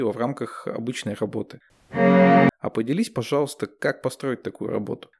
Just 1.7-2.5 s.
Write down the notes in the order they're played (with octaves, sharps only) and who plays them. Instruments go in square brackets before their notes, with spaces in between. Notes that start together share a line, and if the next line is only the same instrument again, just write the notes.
[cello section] C#3 F#3 A#3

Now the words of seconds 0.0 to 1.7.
его в рамках обычной работы.